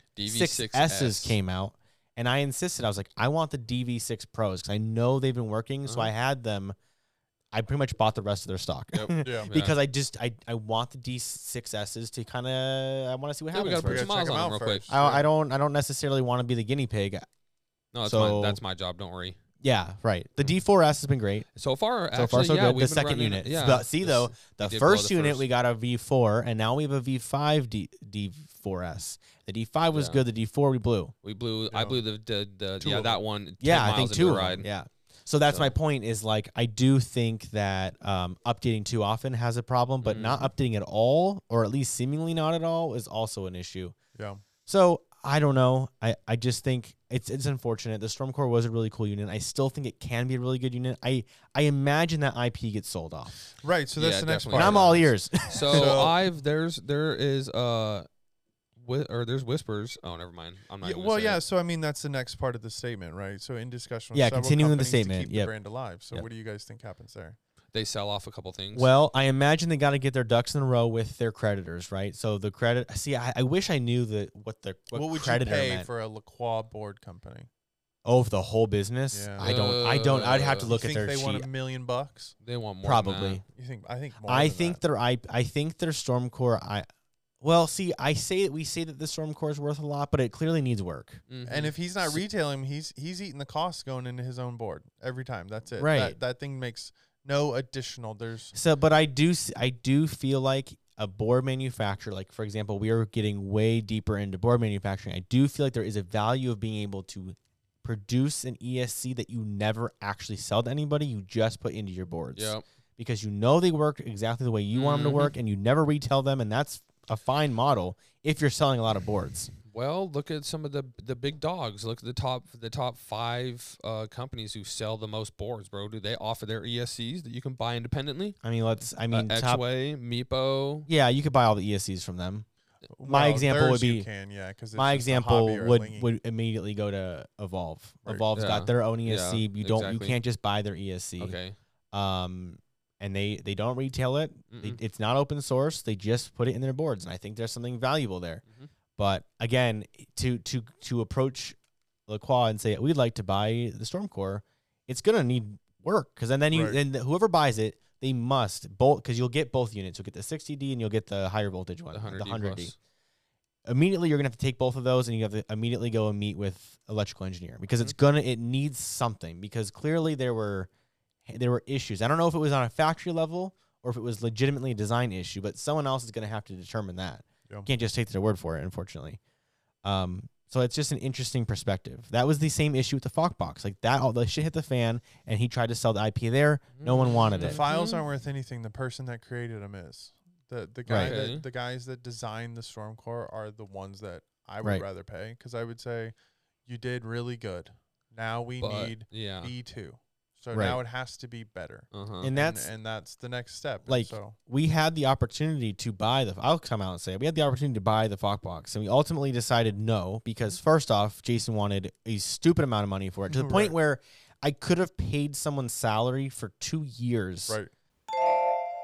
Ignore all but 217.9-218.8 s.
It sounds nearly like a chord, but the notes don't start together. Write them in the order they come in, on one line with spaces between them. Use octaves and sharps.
A5 C5 E5 F5 D5